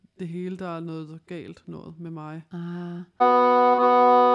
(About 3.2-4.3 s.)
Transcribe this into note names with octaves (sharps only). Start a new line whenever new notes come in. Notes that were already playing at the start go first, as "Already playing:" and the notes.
Already playing: B3 F#4
B3 F#4